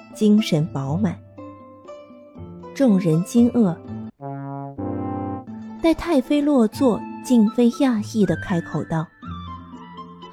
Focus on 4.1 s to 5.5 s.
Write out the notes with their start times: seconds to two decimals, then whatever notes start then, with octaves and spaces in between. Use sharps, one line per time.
4.22 C#3
4.78 G2 A#2 C4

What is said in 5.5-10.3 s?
待太妃落座，静妃讶异的开口道。